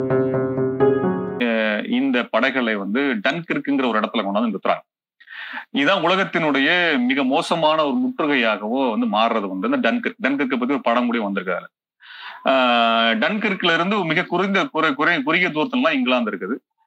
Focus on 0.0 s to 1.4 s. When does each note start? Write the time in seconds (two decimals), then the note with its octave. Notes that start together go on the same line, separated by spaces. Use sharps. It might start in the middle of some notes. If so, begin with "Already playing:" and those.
Already playing: C3
0.10 C3
0.34 C3
0.57 C3
0.80 C3 G#4
1.03 F#3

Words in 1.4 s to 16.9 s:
இந்த படைகளை வந்து டன்கிற்குங்கிற ஒரு இடத்துல கொண்டாந்து நிறுத்துறாங்க. இதுதான் உலகத்தினுடைய மிக மோசமான ஒரு முற்றுகையாகவோ வந்து மாறுறது வந்து இந்த டன்கிர்க் டன்கிர்க்கை பத்தி ஒரு படம் கூட வந்திருக்காரு. ஆஹ் டன்கிர்க்ல இருந்து மிக குறைந்த குறை குறை குறுகிய தூரத்துலாம் இங்கிலாந்து இருக்குது.